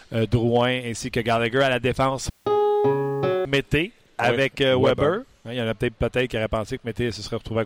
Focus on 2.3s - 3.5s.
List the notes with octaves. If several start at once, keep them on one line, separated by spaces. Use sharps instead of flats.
G#4
C#3
F#3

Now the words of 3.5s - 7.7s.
Mété avec Weber. Weber. Il y en a peut-être peut-être qui auraient pensé que Mété se serait retrouvé à